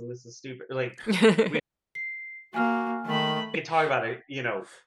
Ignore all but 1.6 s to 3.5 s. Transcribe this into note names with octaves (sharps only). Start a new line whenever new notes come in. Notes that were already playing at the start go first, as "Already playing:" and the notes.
C7
A#3 F#4 G#5 F6
D#3 A3 B5